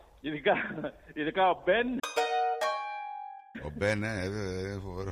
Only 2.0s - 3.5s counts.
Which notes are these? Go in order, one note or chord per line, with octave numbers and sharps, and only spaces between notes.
D#6
A#4 D#5 F#5
D#5 G5 G#5 C#6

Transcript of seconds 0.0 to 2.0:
ειδικά, ειδικά ο Μπεν.